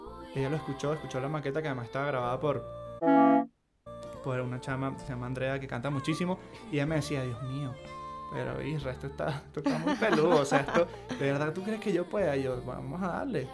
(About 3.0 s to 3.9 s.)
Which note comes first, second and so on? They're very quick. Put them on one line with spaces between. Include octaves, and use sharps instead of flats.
E3 C#4 A#3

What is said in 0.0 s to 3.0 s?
ella lo escuchó, escuchó la maqueta que además estaba grabada por,